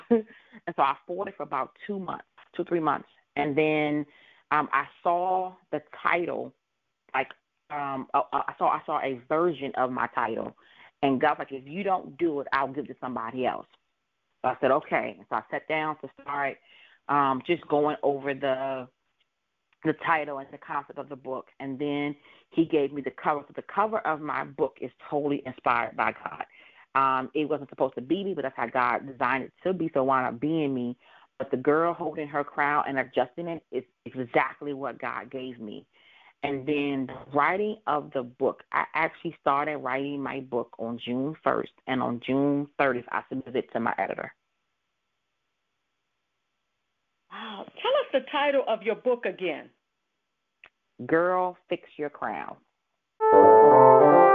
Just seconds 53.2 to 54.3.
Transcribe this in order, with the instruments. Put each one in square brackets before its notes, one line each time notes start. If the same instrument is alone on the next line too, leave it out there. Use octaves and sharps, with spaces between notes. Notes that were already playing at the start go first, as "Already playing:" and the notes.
Already playing: [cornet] A4
[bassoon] G2
A2
D3
C3
[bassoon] D3 [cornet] G4
[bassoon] F3